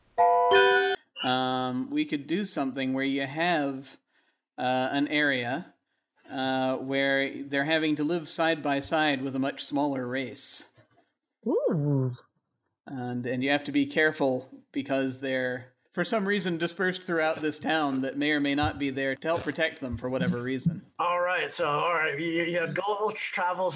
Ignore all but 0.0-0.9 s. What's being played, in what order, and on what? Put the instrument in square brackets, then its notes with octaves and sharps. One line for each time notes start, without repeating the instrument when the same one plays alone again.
[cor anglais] B4 [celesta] F5 A5
[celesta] G4 D#7 [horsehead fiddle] F#5 [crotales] G6 A6 G7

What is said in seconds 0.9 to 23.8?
um, we could do something where you have uh, an area uh, where they're having to live side by side with a much smaller race. Ooh. And and you have to be careful because they're for some reason dispersed throughout this town that may or may not be there to help protect them for whatever reason. All right, so all right, you, you had Gulliver's travels.